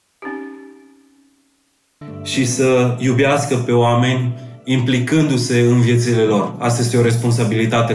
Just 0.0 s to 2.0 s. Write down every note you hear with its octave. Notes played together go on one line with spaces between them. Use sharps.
C4 C#4 D#4 G4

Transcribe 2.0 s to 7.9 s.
și să iubească pe oameni implicându-se în viețile lor. Asta este o responsabilitate